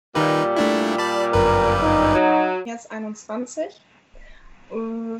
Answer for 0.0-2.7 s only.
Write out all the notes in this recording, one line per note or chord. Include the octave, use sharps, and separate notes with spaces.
A#2 D#3 G3 D#4 B4
A3 D4 E4
D5 A5 B5
G1 F#2 A#4 B4
D#4
F#3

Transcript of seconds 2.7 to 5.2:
jetzt 21, äh,